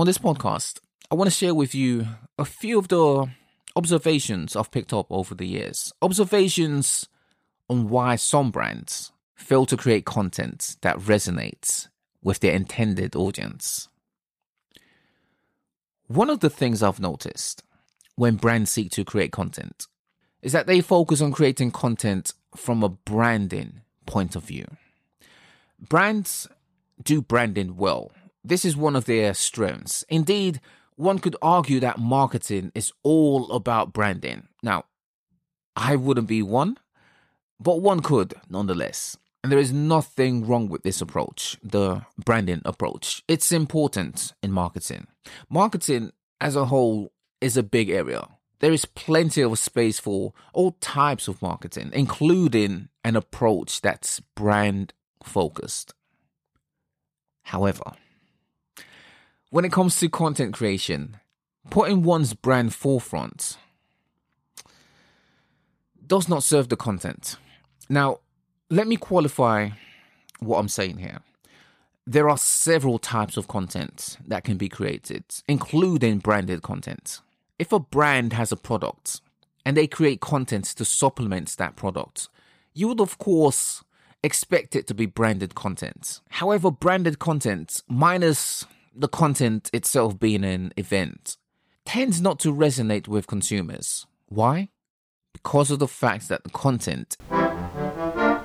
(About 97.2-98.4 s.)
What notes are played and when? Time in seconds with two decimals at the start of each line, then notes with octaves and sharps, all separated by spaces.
97.29 E3 G3 C4 E4
97.50 F2
97.72 D3 F#3
97.94 E3
98.16 A3 D4 F4 A#4